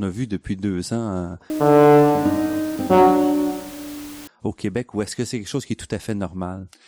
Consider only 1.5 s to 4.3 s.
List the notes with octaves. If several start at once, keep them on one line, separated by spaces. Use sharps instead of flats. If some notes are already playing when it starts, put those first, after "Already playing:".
Already playing: D#4
D3
D4
D#4
C4
F#3 D4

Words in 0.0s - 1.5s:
a vu depuis deux ans euh,